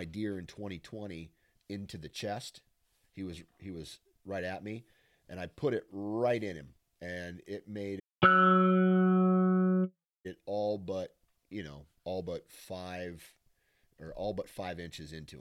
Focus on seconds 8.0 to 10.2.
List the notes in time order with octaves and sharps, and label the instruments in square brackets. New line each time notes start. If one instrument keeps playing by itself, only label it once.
[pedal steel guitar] F#3 C#5 E6 F#6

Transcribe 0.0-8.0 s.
deer in 2020 into the chest. He was he was right at me, and I put it right in him, and it made